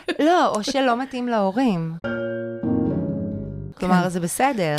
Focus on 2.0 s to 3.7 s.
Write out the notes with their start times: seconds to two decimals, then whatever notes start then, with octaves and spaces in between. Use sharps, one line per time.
2.04 A#2 C#5 F6 G6
2.63 F2 A2 D#3 A#3
2.86 F2 D3 E3 G#3 C#4
3.08 F2 G#2
3.31 G1